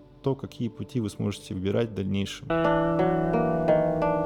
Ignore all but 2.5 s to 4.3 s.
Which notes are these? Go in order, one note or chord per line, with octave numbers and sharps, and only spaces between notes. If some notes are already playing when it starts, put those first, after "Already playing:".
Already playing: E3
D4
F#3
A#3
D#3
D4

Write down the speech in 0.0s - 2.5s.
то, какие пути вы сможете выбирать в дальнейшем,